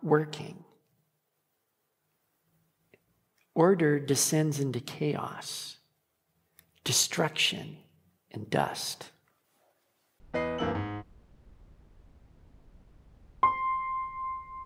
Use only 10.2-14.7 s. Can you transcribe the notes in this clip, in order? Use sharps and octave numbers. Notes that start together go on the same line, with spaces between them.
E2 B4 D#5 C7
D1 G2 E3 A#3 E6 F#7
G#2
C6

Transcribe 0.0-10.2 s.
working. Order descends into chaos, destruction, and dust.